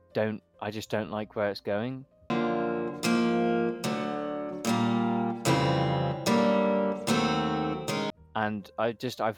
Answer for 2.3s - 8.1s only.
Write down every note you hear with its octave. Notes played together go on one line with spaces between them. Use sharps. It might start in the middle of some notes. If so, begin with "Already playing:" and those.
Already playing: F#2 D3 F3 A#3
G#2 F3 A#3
D2 D3 F#3
A#2 G3 A#3
F2 C#3 E3 G3 C4
F#2 D3 G3 A#3
D#2 D#3 F#3 A3 C4
D#3 G#3 C#4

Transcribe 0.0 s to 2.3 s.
don't I just don't like where it's going.